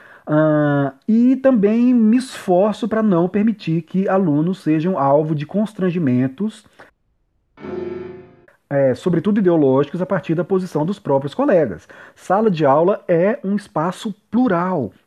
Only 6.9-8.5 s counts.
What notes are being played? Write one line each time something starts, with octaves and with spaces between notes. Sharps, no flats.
F#2 B2 D3 F3 G#3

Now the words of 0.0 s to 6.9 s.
Uh, e também me esforço para não permitir que alunos sejam alvo de constrangimentos,